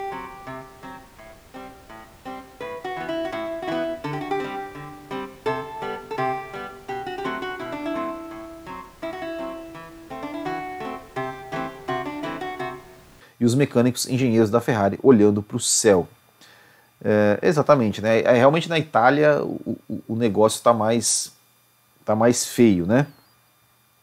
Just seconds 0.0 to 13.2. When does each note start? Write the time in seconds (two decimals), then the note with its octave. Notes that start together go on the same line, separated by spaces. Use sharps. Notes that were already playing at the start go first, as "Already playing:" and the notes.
Already playing: G4
0.12 F#3 C4
0.47 C3
0.83 F#3 C4
1.18 A2
1.54 G3 C4
1.90 A2
2.25 G3 C4
2.60 A2 B4
2.84 F#4
2.96 E3 B3
3.09 E4
3.25 F#4
3.32 A2 E4
3.62 F#4
3.68 E3 B3 E4
4.04 D3 A4
4.13 G4
4.21 F#4
4.31 G4
4.40 G3 C4
4.75 D3
5.11 G3 C4
5.46 C3 A4
5.82 G3 B3
6.11 A4
6.18 C3 G4
6.53 G3 B3
6.88 B2 G4
7.06 F#4
7.18 G4
7.24 F#3 A3 C4 F#4
7.42 F#4
7.60 B2 E4
7.72 D4
7.86 E4
7.95 F#3 A3 C4
8.31 A2
8.66 F#3 C4
9.02 A2 E4
9.13 F#4
9.22 E4
9.38 F#3 C4
9.75 E3
10.10 A3 C4
10.23 D4
10.34 E4
10.45 E3 F#4
10.80 A3 C4
11.16 C3 G4
11.52 E3 A3 C4 G4
11.88 C3 F#4
12.06 D4
12.23 E3 A3 C4 E4
12.41 F#4
12.59 C3 F#4